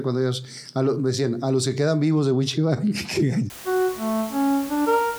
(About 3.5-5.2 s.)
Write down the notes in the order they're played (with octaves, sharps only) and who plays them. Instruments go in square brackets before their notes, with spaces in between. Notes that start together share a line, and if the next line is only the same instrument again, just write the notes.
[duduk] F#4
A3
C#4
D4
A#4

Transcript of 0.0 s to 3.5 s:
¿Cuándo ibas? A lo- me decían, a los que quedan vivos de Wichiban.